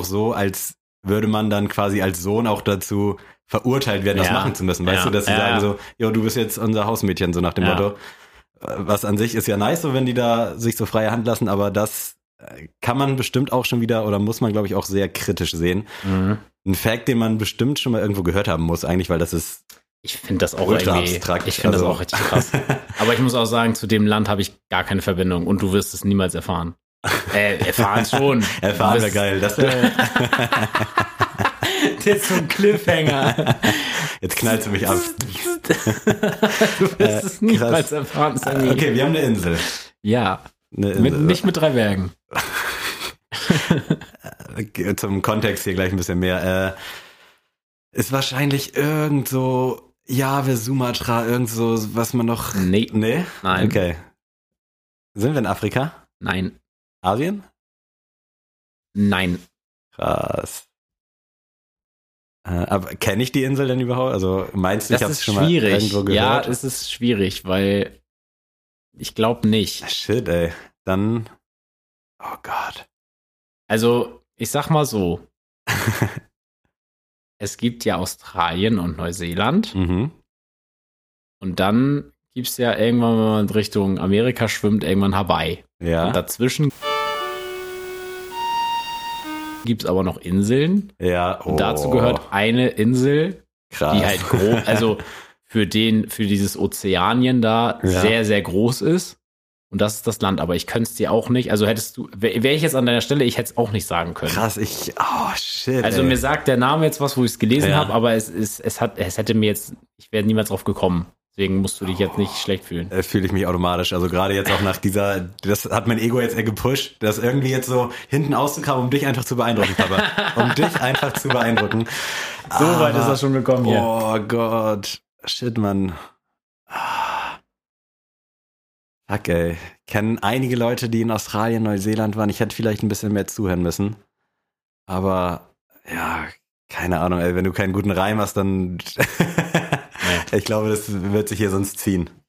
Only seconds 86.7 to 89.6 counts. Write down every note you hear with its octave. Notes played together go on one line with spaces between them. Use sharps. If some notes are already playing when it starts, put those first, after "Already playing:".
A4 D5
F#4
A#5
D#4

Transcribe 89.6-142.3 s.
gibt es aber noch Inseln. ja. Und dazu gehört eine Insel, krass. die halt groß, also für den, für dieses Ozeanien da Ja. sehr, sehr groß ist. Und das ist das Land. Aber ich könnte es dir auch nicht, also hättest du, wäre wär ich jetzt an deiner Stelle, ich hätte es auch nicht sagen können. krass. Ich. Oh shit. Also ey. mir sagt der Name jetzt was, wo ich es gelesen Ja. habe, aber es ist, es hat, es hätte mir jetzt, ich wäre niemals drauf gekommen. Deswegen musst du dich jetzt nicht schlecht fühlen. äh, fühle ich mich automatisch. Also gerade jetzt auch nach dieser, das hat mein Ego jetzt eher gepusht, das irgendwie jetzt so hinten auszukramen, um dich einfach zu beeindrucken, Papa. um dich einfach zu beeindrucken. So weit Aber- ist das schon gekommen hier. Oh Gott. Shit, Mann. Ah. Fuck, ey. Kennen einige Leute, die in Australien, Neuseeland waren. Ich hätte vielleicht ein bisschen mehr zuhören müssen. Aber, ja, keine Ahnung, ey. Wenn du keinen guten Reim hast, dann. ich glaube, das wird sich hier sonst ziehen.